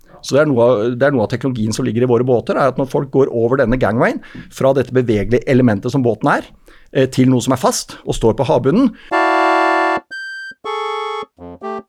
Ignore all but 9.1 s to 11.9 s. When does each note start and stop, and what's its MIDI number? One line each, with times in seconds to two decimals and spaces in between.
9.12 9.96 64
9.12 9.96 66
9.12 9.96 74
9.12 9.96 77
9.12 9.96 81
10.11 10.51 91
10.65 11.22 68
10.65 11.22 69
10.65 11.22 85
11.39 11.54 41
11.62 11.78 57
11.62 11.78 67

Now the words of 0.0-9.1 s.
Så det er, av, det er, noe av, teknologien som ligger i våre båter, er at når folk går over denne gangwayen, fra dette bevegelige elementet som båten er, Eh, til noe som er fast og står på havbunnen,